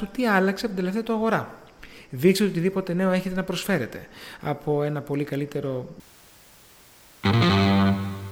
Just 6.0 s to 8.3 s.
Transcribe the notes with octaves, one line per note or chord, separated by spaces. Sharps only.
G2
A#2
F3
G2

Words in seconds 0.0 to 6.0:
του τι άλλαξε από την τελευταία του αγορά. Δείξτε οτιδήποτε νέο έχετε να προσφέρετε. Από ένα πολύ καλύτερο